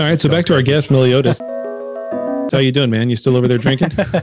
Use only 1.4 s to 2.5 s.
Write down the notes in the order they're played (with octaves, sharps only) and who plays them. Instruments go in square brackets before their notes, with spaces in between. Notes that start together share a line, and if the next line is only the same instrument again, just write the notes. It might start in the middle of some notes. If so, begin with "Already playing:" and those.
Already playing: [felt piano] B3 [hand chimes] E5
[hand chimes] C#5
G#4
C#5
E5
[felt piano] B3 [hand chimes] D#5
[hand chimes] C#4